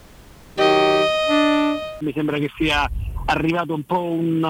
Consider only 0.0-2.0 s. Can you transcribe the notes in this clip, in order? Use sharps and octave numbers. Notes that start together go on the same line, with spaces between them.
D#3 F#3 G4 D#5
D4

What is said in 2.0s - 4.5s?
mi sembra che sia arrivato un po' un